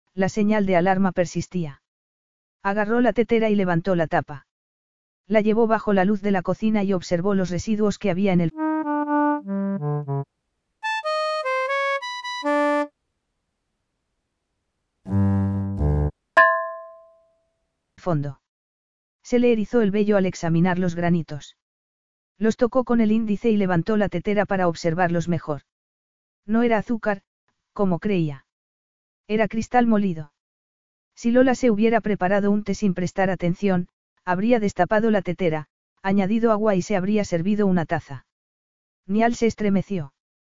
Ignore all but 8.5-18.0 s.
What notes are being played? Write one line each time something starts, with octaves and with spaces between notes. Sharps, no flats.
D#4
D4
D4
G3
D3
C#3
A5
D#5
C5
C#5
B5
B5
D4
G2
D2
E5 C6 G#6 A6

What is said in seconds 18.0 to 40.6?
fondo. Se le erizó el vello al examinar los granitos. Los tocó con el índice y levantó la tetera para observarlos mejor. No era azúcar, como creía. Era cristal molido. Si Lola se hubiera preparado un té sin prestar atención, habría destapado la tetera, añadido agua y se habría servido una taza. Nial se estremeció.